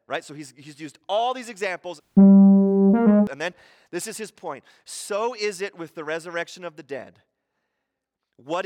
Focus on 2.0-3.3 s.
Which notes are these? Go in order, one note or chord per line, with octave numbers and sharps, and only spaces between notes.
G3
A#3
G#3